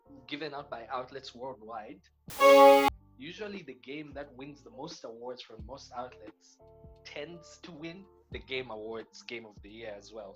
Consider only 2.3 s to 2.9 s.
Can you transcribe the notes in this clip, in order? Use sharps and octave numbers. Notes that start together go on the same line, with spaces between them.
C#4 G#4 C#5